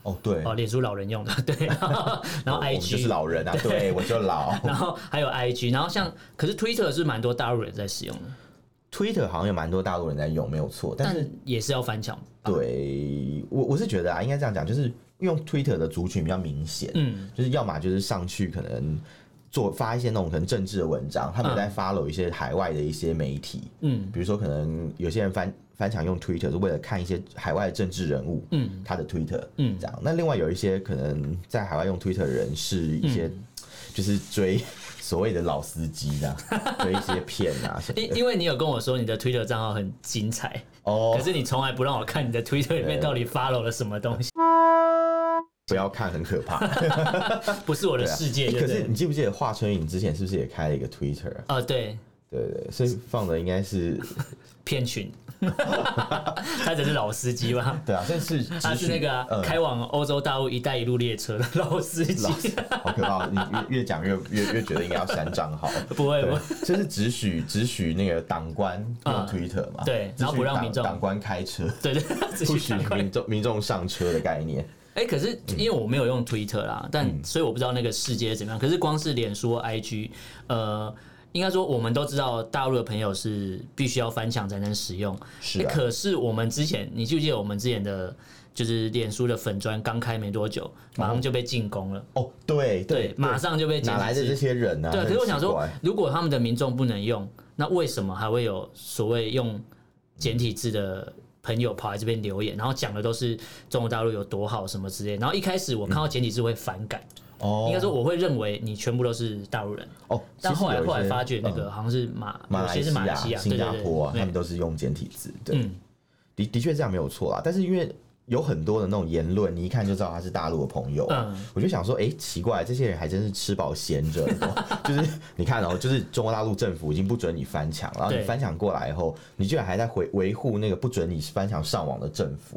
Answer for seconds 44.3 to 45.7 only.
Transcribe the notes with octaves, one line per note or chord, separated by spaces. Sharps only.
E4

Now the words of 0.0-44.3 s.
哦，对，哦，脸书老人用的， 对。然后 IG 就是老人啊，对，我就老。然后还有 IG，然后像可是 Twitter 是蛮多大陆人在使用的。Twitter 好像有蛮多大陆人在用，没有错，但是但也是要翻墙。对，我我是觉得啊，应该这样讲，就是用 Twitter 的族群比较明显，嗯，就是要么就是上去可能 做发一些那种可能政治的文章，他们在 follow 一些海外的一些媒体，嗯，比如说可能有些人翻翻墙用 Twitter 是为了看一些海外的政治人物，嗯，他的 Twitter，嗯，这样。那另外有一些可能在海外用 Twitter 的人是一些 就是追。所谓的老司机的 一些片啊，因因为你有跟我说你的 Twitter 账号很精彩哦，可是你从来不让我看你的 Twitter 里面到底 follow 了什么东西。